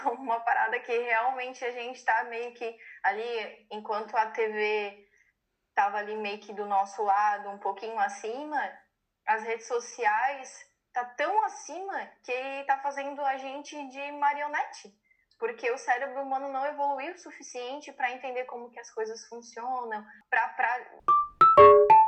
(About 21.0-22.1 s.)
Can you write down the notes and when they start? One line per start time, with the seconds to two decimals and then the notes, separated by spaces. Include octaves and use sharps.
21.08 D6
21.41 E6
21.57 G#4 D5 C#6
21.90 A5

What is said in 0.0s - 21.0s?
uma parada que realmente a gente está meio que ali, enquanto a TV estava ali meio que do nosso lado, um pouquinho acima, as redes sociais tá tão acima que está fazendo a gente de marionete. Porque o cérebro humano não evoluiu o suficiente para entender como que as coisas funcionam, para